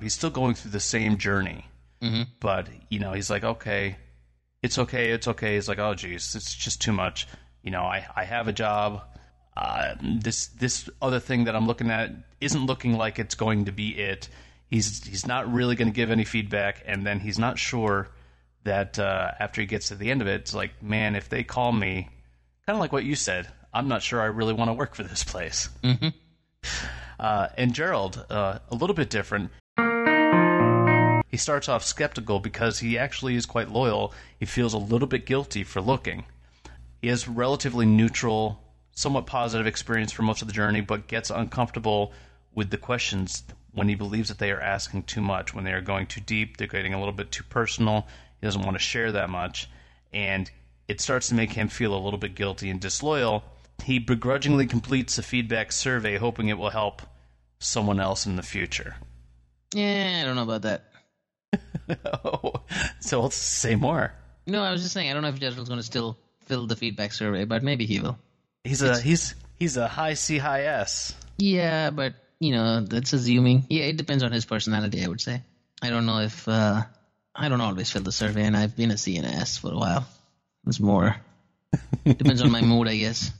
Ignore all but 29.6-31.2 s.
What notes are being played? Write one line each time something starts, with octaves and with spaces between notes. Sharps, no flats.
A#3
D#4
F3
A#2
D#4